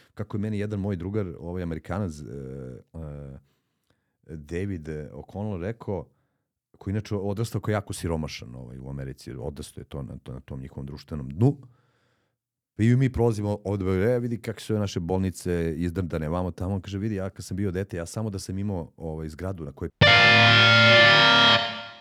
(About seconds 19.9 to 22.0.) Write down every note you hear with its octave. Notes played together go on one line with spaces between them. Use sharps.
D5 F5